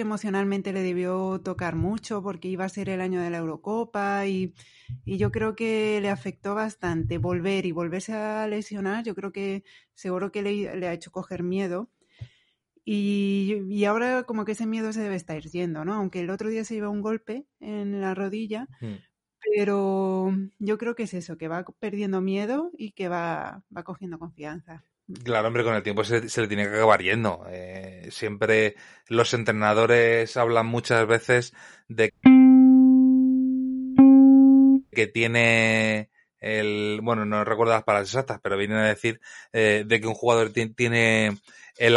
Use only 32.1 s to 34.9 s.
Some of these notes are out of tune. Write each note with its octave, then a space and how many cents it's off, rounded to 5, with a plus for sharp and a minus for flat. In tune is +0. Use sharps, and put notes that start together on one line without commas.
C4 -10
C4 +45